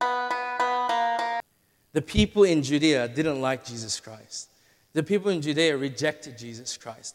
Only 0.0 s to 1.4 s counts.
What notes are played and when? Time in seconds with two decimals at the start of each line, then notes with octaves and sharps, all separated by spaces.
0.01 B3
0.31 B3
0.60 B3
0.89 A#3
1.19 A#3